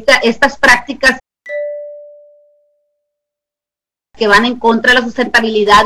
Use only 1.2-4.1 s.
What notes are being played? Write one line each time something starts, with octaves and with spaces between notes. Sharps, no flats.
D5 B6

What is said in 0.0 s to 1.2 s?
estas prácticas